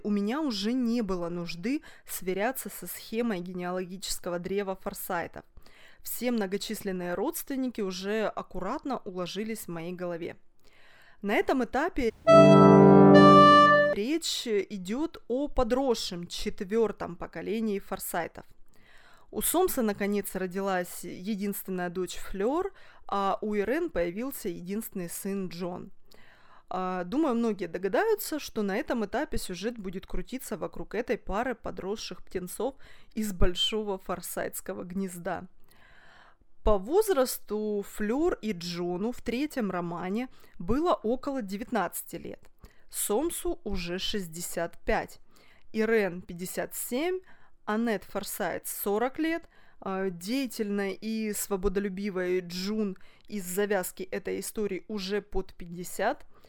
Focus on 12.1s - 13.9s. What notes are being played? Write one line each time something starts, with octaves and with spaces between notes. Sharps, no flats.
F2 D3 G3 D4 E5
D5